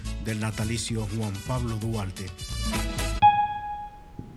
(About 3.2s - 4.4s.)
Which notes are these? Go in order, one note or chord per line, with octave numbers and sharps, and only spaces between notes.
G#5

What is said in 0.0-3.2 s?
del natalicio Juan Pablo Duarte.